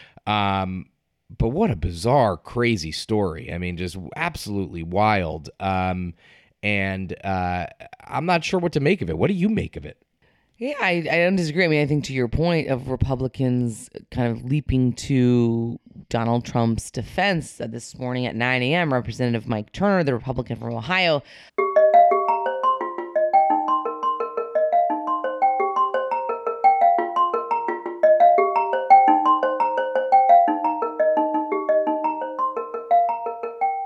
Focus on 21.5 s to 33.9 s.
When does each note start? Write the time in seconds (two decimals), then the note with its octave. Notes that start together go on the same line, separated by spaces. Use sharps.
21.58 G4
21.76 D#5
21.94 F5
22.11 G4
22.28 A#5
22.46 C5
22.63 C6
22.81 F4
22.98 F4
23.16 D#5
23.33 G5
23.50 D#4
23.68 C6
23.85 A#4
24.03 C6
24.20 A#4
24.37 A#4
24.55 D#5
24.73 F5
24.90 D#4
25.07 C6
25.24 C5
25.42 G5
25.60 G4
25.76 C6
25.94 C5
26.11 A#5
26.29 A#4
26.46 A#4
26.64 G5
26.81 F5
26.98 F4
27.16 C6
27.34 A#4
27.51 A#5
27.68 F4
27.86 F4
28.03 D#5
28.20 F5
28.38 G4
28.56 A#5
28.73 C5
28.90 G5
29.08 D#4
29.26 C6
29.43 C5
29.60 A#5
29.77 C5
29.95 C5
30.12 G5
30.29 F5
30.48 D#4
30.64 A#5
30.82 A#4
31.00 D#5
31.17 D#4
31.34 D#4
31.52 G4
31.69 D#5
31.87 D#4
32.04 A#5
32.21 C5
32.39 C6
32.57 A#4
32.74 A#4
32.91 F5
33.09 A#5
33.26 A#4
33.43 A#4
33.61 G5